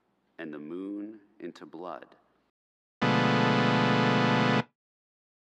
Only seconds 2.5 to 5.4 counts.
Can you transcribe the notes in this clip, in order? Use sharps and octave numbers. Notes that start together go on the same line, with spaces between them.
B2 D3 F3 G#3 A3 B3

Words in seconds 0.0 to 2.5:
and the moon into blood